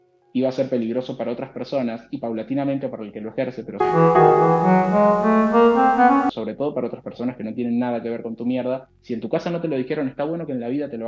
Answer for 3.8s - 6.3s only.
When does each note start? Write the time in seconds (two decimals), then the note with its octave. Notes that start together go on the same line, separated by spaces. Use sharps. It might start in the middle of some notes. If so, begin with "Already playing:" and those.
Already playing: F#4 G#4
3.93 E3
4.15 D#3 F#4 G#4
4.38 E3
4.61 F#3
4.91 G#3
5.21 A3
5.52 A#3
5.75 C4
5.97 B3
6.09 C#4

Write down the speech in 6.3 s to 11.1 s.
sobre todo para otras personas que no tienen nada que ver con tu mierda, si en tu casa no te lo dijeron, está bueno que en la vida te lo